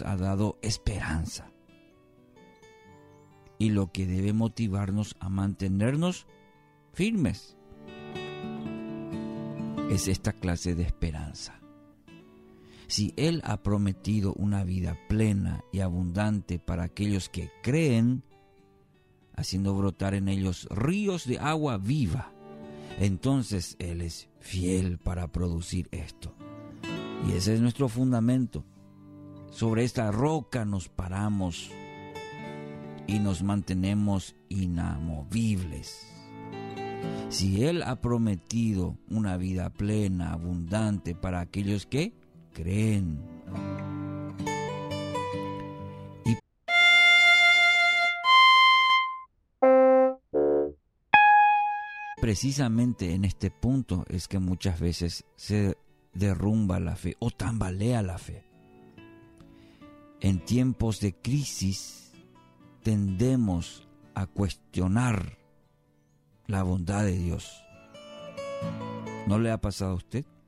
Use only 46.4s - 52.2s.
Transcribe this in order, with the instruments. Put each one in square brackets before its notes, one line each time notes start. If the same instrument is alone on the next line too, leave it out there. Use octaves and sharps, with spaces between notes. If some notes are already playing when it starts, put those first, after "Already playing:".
[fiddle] F5
C6
[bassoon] C4
D2
[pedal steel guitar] G#5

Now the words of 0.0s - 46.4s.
ha dado esperanza. Y lo que debe motivarnos a mantenernos firmes es esta clase de esperanza. Si Él ha prometido una vida plena y abundante para aquellos que creen, haciendo brotar en ellos ríos de agua viva, entonces Él es fiel para producir esto. Y ese es nuestro fundamento. Sobre esta roca nos paramos y nos mantenemos inamovibles. Si Él ha prometido una vida plena, abundante para aquellos que creen. Y